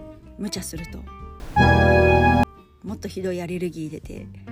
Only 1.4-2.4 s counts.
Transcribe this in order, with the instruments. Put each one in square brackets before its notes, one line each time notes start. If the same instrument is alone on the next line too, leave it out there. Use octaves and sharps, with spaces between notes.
[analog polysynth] E2 B2 G3 A#3 G#5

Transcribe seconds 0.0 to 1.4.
無茶すると